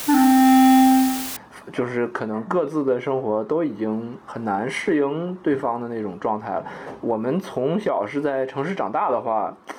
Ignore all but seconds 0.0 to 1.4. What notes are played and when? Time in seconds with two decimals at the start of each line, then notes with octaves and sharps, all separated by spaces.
0.08 D4
0.14 C4